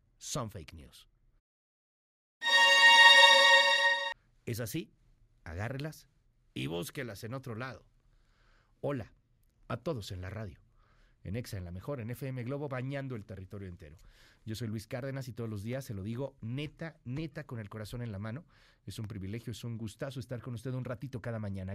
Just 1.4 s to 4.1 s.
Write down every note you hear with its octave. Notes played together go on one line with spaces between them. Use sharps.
C#5 A#5 A#6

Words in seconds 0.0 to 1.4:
son fake news.